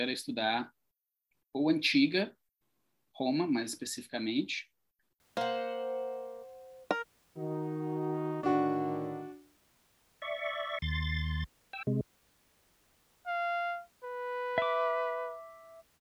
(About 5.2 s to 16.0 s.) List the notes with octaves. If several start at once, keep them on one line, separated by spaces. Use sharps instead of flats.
A#3 C5 F#5
A#4
D#3 D#4 F#4
A2 D3 D#3 D4 F#4
D5 E5 C#6
D#2 C6 A6
G5 E6
C3 G#3
F5
B4
E5 D6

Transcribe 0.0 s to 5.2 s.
era estudar ou antiga Roma, mais especificamente,